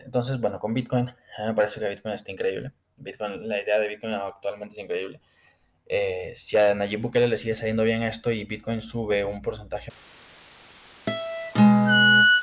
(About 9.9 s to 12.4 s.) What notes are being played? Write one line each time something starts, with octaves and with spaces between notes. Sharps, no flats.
E5
B2 G#3
F#6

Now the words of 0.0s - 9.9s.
Entonces, bueno, con Bitcoin, me parece que Bitcoin está increíble. Bitcoin, la idea de Bitcoin actualmente es increíble. Eh, si a Nayib Bukele le sigue saliendo bien esto y Bitcoin sube un porcentaje